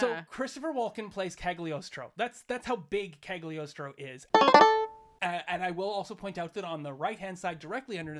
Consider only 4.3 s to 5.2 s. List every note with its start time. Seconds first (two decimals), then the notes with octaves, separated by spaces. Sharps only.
4.34 A4
4.41 C#4
4.48 C5
4.54 D4
4.61 A4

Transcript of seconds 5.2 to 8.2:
Uh, and I will also point out that on the right hand side, directly under